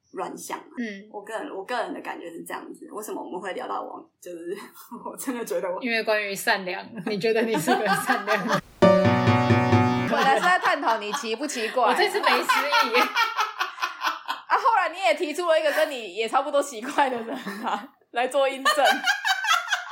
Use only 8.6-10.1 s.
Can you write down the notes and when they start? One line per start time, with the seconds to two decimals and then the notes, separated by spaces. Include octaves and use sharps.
8.82 F#3 D5
9.05 B2
9.27 B2
9.50 B2
9.72 B2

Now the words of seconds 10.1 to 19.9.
本来是在探讨你奇不奇怪，我这次没失忆。啊，后来你也提出了一个跟你也差不多奇怪的人啊，来做印证。